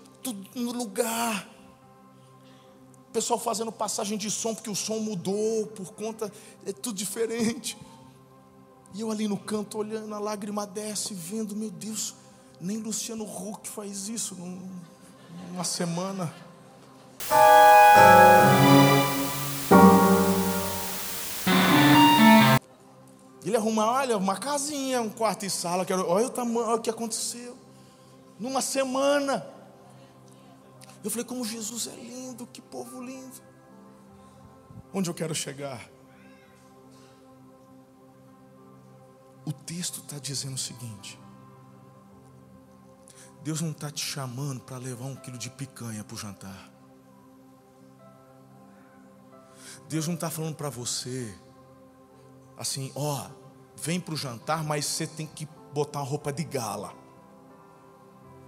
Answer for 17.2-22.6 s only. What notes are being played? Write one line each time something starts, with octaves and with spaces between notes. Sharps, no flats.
D4 B4 D#5 G#5
G#2 F#3 D4 E4
C2 C#3 B5 D6
F#2 G3 A#4 D5 C#6
F#3 C4
C#3 D4
A#5
A3
C3